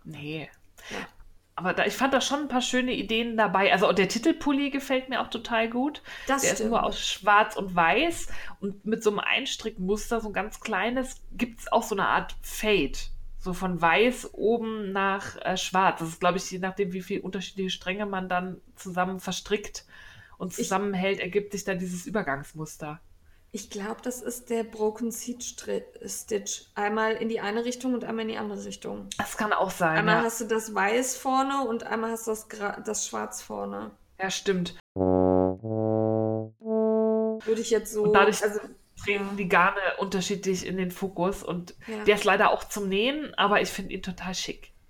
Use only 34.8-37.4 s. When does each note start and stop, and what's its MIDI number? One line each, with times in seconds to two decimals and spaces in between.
34.96 35.49 42
35.61 36.44 45
36.64 37.37 57